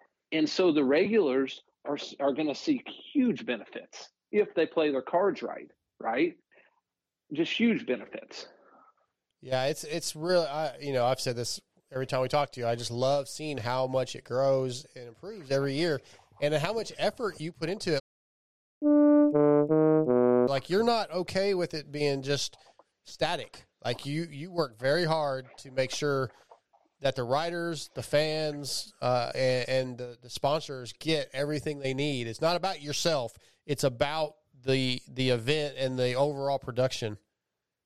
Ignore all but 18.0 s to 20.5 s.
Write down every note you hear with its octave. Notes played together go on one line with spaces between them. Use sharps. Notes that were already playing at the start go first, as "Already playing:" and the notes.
D4
D3
D#3
B2